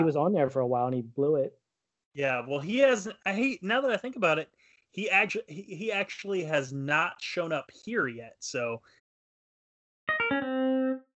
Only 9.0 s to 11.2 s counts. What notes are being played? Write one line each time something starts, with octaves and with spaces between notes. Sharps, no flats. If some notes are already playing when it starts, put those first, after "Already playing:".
D#5
A#4
C#4
C4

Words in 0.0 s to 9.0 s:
he was on there for a while and he blew it. yeah, well, he has. I hate now that I think about it. He actually he, he actually has not shown up here yet, so